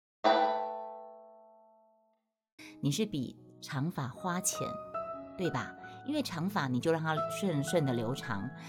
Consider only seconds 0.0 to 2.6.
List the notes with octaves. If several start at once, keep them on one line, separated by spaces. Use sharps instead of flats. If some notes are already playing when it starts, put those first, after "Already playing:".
A3 B4 G5 B5